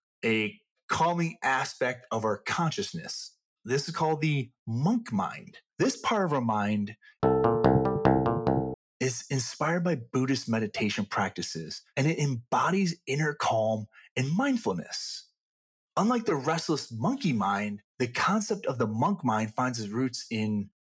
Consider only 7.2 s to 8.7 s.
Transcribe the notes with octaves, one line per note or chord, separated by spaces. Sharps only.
C2 A4
A#2
C2
G3
C2
A#2
C2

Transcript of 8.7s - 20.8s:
is inspired by Buddhist meditation practices and it embodies inner calm and mindfulness. Unlike the restless monkey mind, the concept of the monk mind finds its roots in,